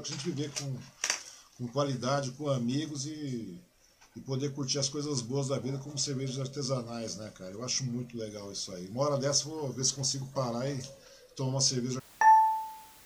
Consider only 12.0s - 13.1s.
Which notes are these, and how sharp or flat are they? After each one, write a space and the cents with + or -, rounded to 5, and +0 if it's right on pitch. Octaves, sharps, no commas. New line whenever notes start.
A5 +0